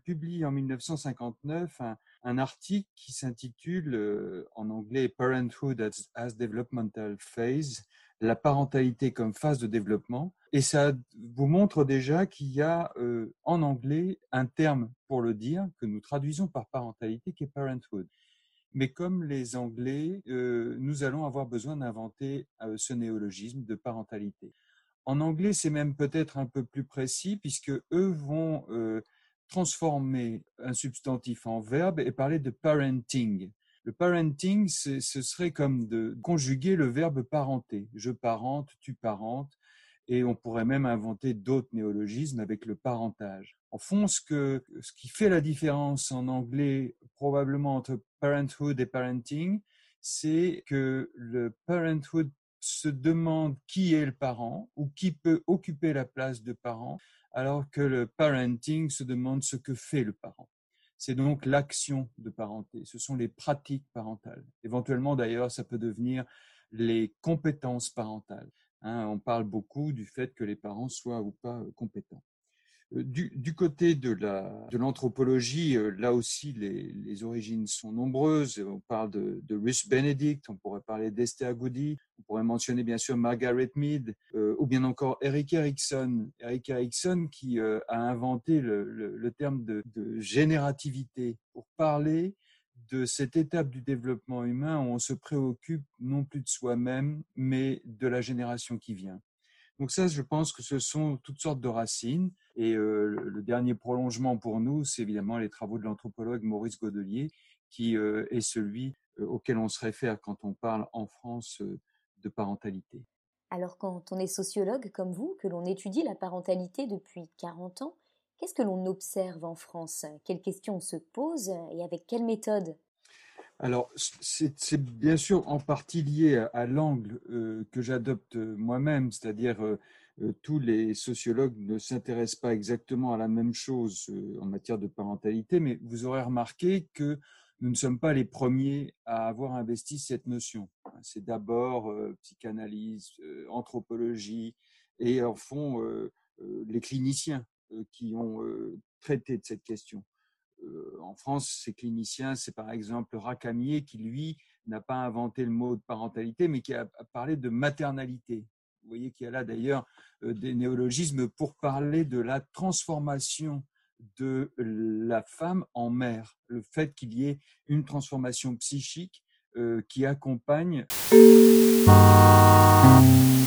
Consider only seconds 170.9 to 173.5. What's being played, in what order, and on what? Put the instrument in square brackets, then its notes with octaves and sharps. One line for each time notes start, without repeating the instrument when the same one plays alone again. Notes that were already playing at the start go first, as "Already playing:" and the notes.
[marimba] A#3 G4 A4
[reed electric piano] G2 [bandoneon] D#3 D#4 F#4
[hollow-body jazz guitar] C3